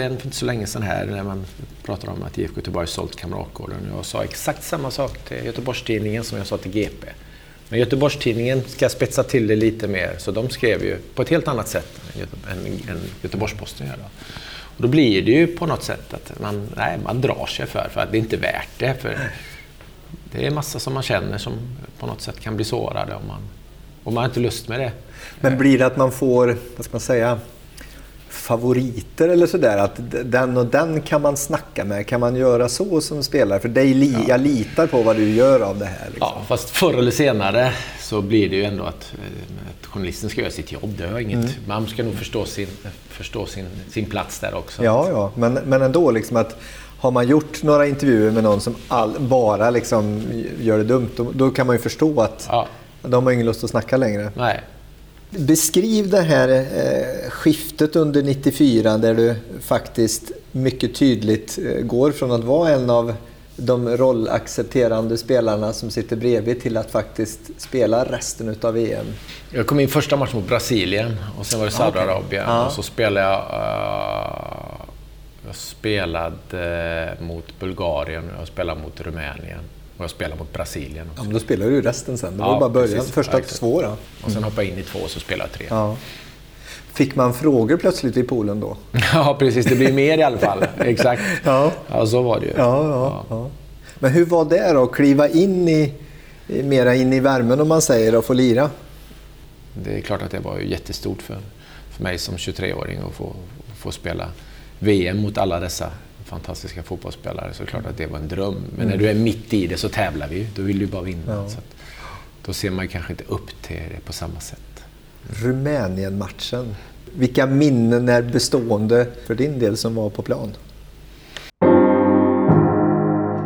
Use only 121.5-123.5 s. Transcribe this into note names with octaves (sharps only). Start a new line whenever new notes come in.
G2 F3 C4 D#4
A#1 G#2 D#3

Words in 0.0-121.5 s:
en för inte så länge sedan här när man pratade om att IFK Göteborg sålt Kamratgården. Jag sa exakt samma sak till Göteborgstidningen som jag sa till GP. Men Göteborgstidningen ska spetsa till det lite mer. Så de skrev ju på ett helt annat sätt än, Göte- än, Göteborgs-Posten gör. Då. Och då blir det ju på något sätt att man, nej, man drar sig för, för att det är inte värt det. För det är massa som man känner som på något sätt kan bli sårade om man, om man har inte lust med det. Men blir det att man får, vad ska man säga, favoriter eller sådär? Att den och den kan man snacka med. Kan man göra så som spelare? För dig, li- jag litar på vad du gör av det här. Liksom. Ja, fast förr eller senare så blir det ju ändå att, eh, att journalisten ska göra sitt jobb. Det har inget, Man ska nog förstå, sin, förstå sin, sin plats där också. Ja, ja. Men, men ändå liksom att har man gjort några intervjuer med någon som all, bara liksom gör det dumt, då, då kan man ju förstå att Ja, de har ingen lust att snacka längre. nej. Beskriv det här eh, skiftet under 94 där du faktiskt mycket tydligt eh, går från att vara en av de rollaccepterande spelarna som sitter bredvid till att faktiskt spela resten utav EM. Jag kom in första matchen mot Brasilien och sen var det. Saudiarabien. Ja. Och så spelade jag... eh, jag spelade mot Bulgarien och jag spelade mot Rumänien. Och jag spelade mot Brasilien Ja, också. men då spelar du resten sen. Det Ja, var bara början. precis. Första Ja, två då. Och sen hoppade jag in i två och så spelade jag tre. Ja. Fick man frågor plötsligt i Polen då? Ja, precis. Det blir mer i alla fall. Exakt. Ja. Ja, så var det ju. Ja, ja, ja. Men hur var det då? att Kliva in i- mera in i värmen om man säger och få lira? Det är klart att det var ju jättestort för, för mig som 23-åring att få, få spela VM mot alla dessa fantastiska fotbollsspelare. Så är det klart att det var en dröm. Men när du är mitt i det så tävlar vi ju. Då vill du bara vinna. Ja. Så att då ser man kanske inte upp till det på samma sätt. Rumänien-matchen. Vilka minnen är bestående för din del som var på plan?